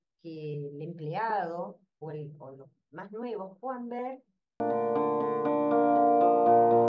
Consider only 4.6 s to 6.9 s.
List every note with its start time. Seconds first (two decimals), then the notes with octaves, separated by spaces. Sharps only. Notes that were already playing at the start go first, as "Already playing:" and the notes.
Already playing: A#2 A3 D4
4.70 D3
4.95 D3
5.20 D3
5.45 D3
5.71 A#3
5.96 D3
6.21 F3
6.46 A#2
6.71 A#2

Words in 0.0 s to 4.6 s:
que el empleado o, el, o los más nuevos puedan ver